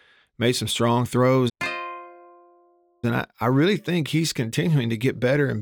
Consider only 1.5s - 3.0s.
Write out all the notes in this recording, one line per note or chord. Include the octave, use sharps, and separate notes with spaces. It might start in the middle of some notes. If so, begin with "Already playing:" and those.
F4 C5 D#5